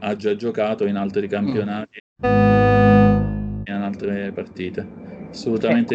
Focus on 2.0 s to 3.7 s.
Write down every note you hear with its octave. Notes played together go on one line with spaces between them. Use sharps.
G#1 B3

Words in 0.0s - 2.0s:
ha già giocato in altri campionati